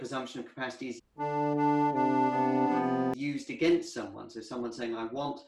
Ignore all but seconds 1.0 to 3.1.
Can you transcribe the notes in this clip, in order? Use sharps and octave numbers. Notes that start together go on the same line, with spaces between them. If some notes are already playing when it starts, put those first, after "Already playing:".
D3 D4
D4
C3 D4
C3 B3
C3 F3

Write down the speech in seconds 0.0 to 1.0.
presumption of capacity is